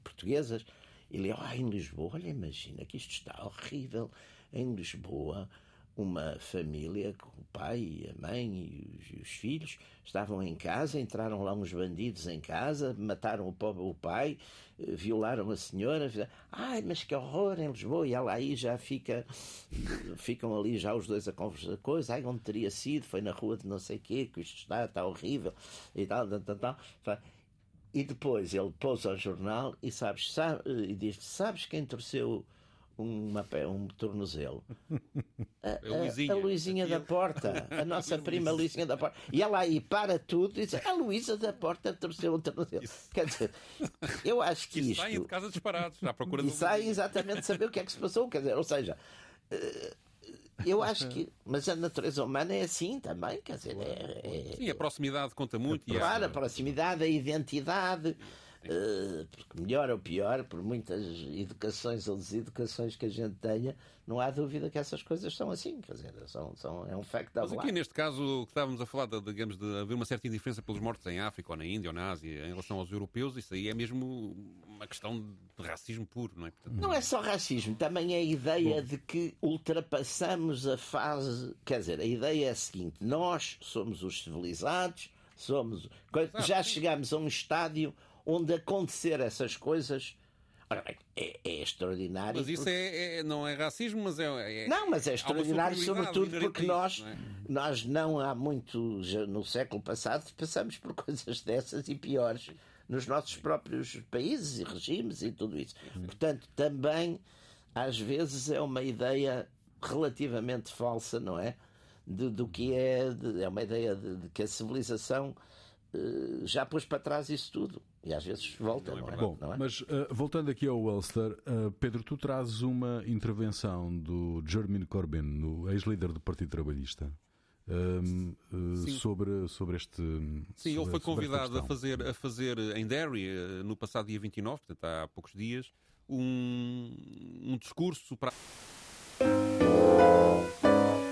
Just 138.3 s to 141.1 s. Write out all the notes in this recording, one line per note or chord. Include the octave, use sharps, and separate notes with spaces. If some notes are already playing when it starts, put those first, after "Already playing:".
G#2 C4
F2 G#2 B3 D4
B4 F5
G#2 C#4 B4 D5